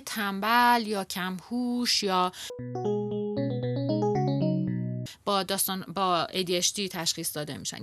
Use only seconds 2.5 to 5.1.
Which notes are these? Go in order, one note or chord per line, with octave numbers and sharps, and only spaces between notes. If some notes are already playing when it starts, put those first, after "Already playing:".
Already playing: B4
B2
F#4
G#3 G#4
G#3
B2 C#4
B3
B2 B3
C#4
G#3 D#4
G#4
C#3 F#4
C#4
F#3 D#4
B2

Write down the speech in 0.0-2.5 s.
تنبل یا کمهوش یا